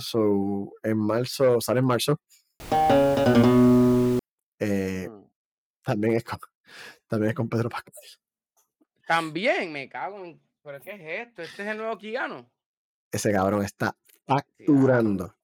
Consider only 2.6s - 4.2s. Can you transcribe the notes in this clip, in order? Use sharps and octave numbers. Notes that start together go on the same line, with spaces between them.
D#3
C#3
C#3
B2
A#2
B2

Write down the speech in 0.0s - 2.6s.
So, en marzo, sale en marzo.